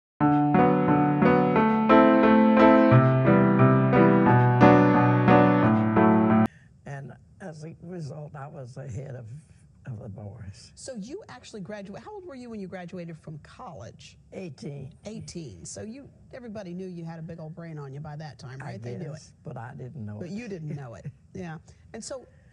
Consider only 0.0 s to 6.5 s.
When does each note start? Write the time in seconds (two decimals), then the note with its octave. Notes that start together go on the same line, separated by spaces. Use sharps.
0.20 D3
0.54 F#3 B3
0.88 D3
1.22 F#3 B3
1.56 A3
1.89 C4 E4 A4
2.23 A3
2.57 C4 E4 A4
2.91 C3
3.25 E3 G3 B3
3.59 C3
3.93 E3 G3 B3
4.26 B2
4.61 F#3 B3 D4
4.94 B2
5.28 F#3 B3 D4
5.62 A2
5.96 F#3 A3 E4
6.30 A2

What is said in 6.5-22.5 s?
and as a result, I was ahead of of the boys. So, you actually graduated. How old were you when you graduated from college? 18. 18. So, you everybody knew you had a big old brain on you by that time, right? I they knew it. but I didn't know But it. But you didn't know it. Yeah. And so